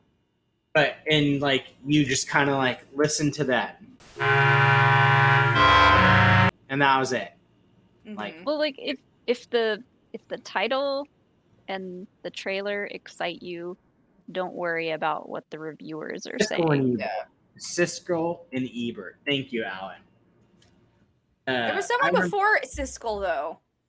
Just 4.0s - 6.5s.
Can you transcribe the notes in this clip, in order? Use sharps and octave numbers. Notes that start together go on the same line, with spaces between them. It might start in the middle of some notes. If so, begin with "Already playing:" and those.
A#2 C#3
D2 G2 C5 E5 C6
G#2 C3 F#3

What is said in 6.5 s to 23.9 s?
and that was it. Mhm. like- Well, like if if the if the title and the trailer excite you, don't worry about what the reviewers are Just saying. when you- Yeah. Siskel and Ebert. Thank you, Alan. Uh, There was someone remember- before Siskel though,